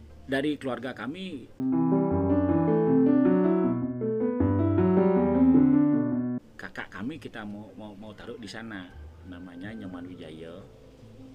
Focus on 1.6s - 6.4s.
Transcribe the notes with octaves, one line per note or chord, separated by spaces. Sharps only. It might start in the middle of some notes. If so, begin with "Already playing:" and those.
Already playing: C3
E3
G3
F#2
D4
E3
A3
C3
D4
F#3
E4
B2
B2
A3
B3
G2
E4
F#3
G3
E2
C4
D3
D4
B2
B2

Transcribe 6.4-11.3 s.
kakak kami kita mau mau, mau taruh di sana. Namanya Nyoman Wijaya